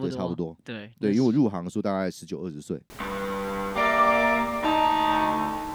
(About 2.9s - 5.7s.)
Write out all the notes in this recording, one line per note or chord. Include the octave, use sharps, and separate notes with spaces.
G2 G3
A#3 G4 D5 E5
D2 D#4 A5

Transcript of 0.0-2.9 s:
对，差不多。对。对，因为我入行的时候大概十九二十岁。